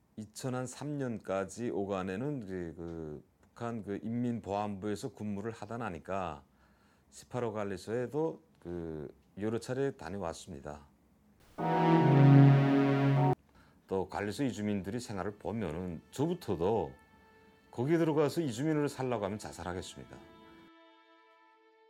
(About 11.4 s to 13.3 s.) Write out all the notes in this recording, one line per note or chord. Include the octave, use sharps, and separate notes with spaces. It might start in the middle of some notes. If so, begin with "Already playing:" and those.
A#2 E3 G#3 D#4 F#4
C#3
B2 F#3 B3